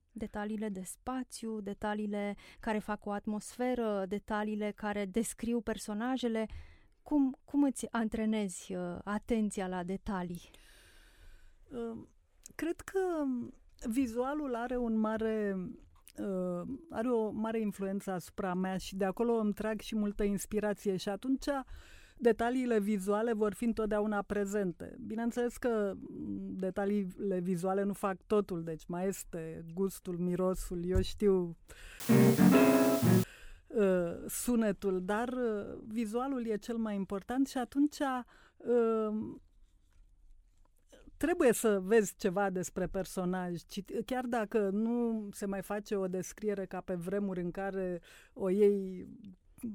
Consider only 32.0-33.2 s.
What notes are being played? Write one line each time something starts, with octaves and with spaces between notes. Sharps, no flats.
C3 G3 A3 A#3
D3 F#3 A#3
C4 C#4 E4 G#4 A4 C5
A#2 E3 F#3